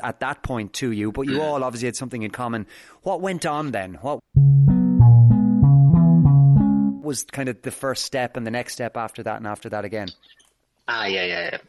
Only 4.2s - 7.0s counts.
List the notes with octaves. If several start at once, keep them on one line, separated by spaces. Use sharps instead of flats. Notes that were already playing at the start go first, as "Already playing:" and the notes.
C#3
F#3 B3
A#2
G#3 B3
C#3
E3 B3
C#3
G#3 C#4